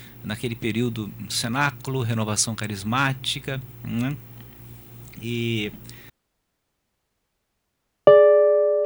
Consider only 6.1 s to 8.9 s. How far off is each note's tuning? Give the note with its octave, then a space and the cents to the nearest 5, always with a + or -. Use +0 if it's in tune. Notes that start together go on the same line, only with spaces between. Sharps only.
G#4 +5 D5 +0